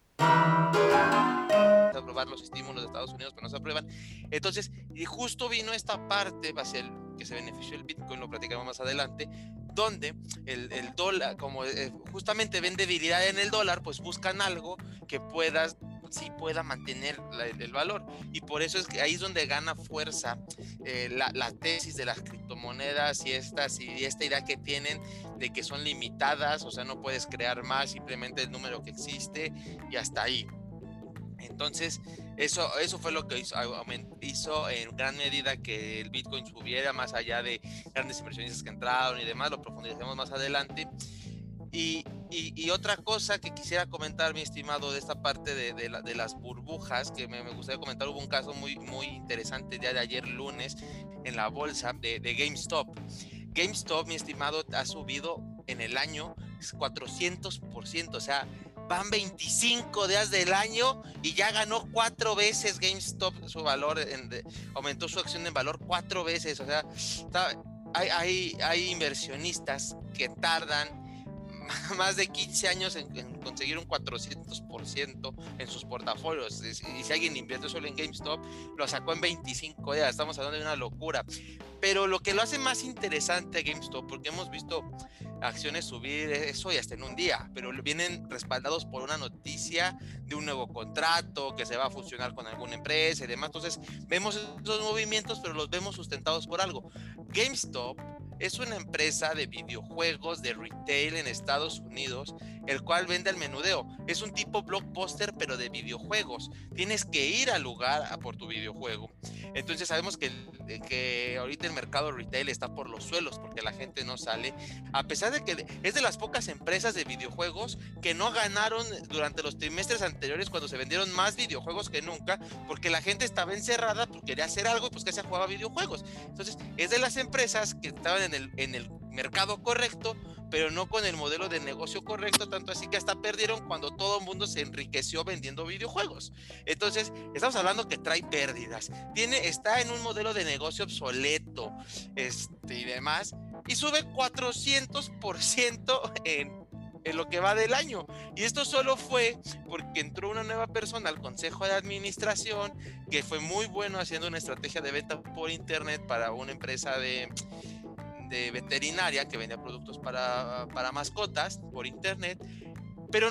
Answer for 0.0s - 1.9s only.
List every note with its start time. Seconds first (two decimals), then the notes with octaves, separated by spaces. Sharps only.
0.19 D#3 E3 G3 B4
0.73 F4 G#4 B4 D5
0.90 E2 G2 G3 G#5
1.12 B3 F4
1.49 G#3 D#5